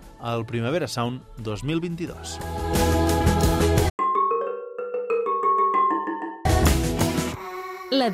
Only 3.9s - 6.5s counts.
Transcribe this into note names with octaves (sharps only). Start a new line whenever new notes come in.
F#4
G4
A#4
C#5
B4
B4
B4
A#4
G4
G4
G4
F#4
E4
E4
E4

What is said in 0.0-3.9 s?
al Primavera Sound 2022.